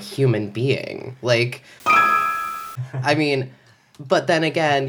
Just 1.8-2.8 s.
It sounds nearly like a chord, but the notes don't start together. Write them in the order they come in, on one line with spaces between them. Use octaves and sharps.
D#6 D7 E6 G#6